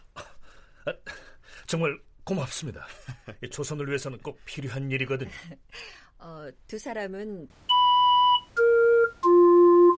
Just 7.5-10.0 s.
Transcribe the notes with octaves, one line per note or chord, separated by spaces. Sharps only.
B5
A#4
F4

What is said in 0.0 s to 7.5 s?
아, 정말 고맙습니다. 조선을 위해서는 꼭 필요한 일이거든요. 어, 두 사람은